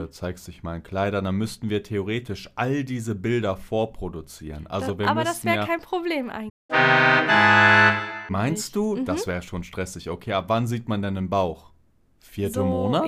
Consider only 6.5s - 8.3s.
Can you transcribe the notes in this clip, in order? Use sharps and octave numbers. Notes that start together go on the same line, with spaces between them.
C3 D#3 B3 D#4 G4
G#2 E4 G#4 A5 F#6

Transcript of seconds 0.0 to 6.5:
äh, zeigst dich mal in Kleidern, dann müssten wir theoretisch all diese Bilder vorproduzieren. Also wir aber das wäre ja, kein Problem eigentlich.